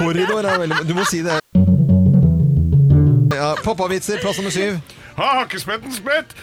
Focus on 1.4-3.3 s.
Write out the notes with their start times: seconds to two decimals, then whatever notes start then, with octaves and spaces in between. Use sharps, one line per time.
1.55 F#2 F#3
1.67 C#3 F#3
1.78 E3
1.89 F#2 F#3
2.06 C#3
2.13 F#3
2.22 E2 E3
2.40 C#3
2.56 E2
2.72 C#3
2.90 E2 D3
3.07 B2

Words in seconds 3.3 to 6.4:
Ja. Pappavitser. Plass nummer syv. Har hakkespetten spett?